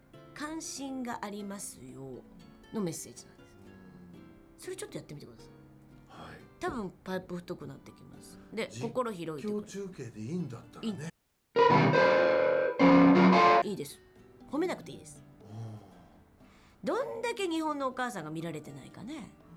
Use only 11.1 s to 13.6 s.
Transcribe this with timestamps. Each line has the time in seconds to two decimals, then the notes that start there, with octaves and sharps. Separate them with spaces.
11.56 A#4 B4
11.70 B2 D#3 E3 G3 B3 D#4
11.93 G#4 A4 B4 C5
12.79 F3 B3 C#4 C5
13.15 F#3 F4 F#4 G#4 B4
13.32 F4 A4 C#5 F5 G#5 C6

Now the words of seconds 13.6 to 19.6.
いいいです。褒めなくていいです。おどんだけ日本のお母さんが見られてないかね。